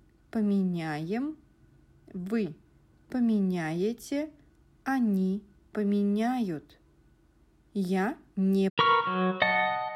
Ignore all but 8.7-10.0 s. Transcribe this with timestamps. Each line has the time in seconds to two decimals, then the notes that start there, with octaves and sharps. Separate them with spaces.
8.79 A#4 B4 C#6 F6
9.07 F#3
9.42 D#5 F#5 A5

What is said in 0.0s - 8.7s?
поменяем, вы поменяете, они поменяют. Я не